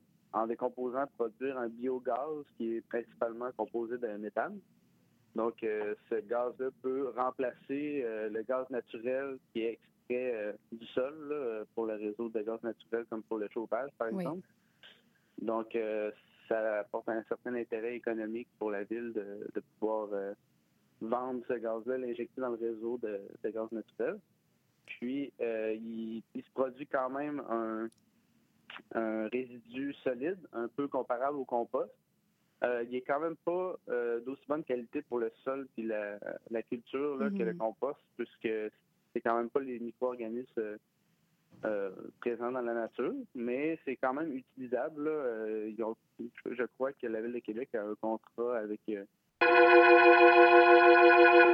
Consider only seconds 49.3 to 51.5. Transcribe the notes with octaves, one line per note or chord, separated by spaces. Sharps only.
F4 B4 G#5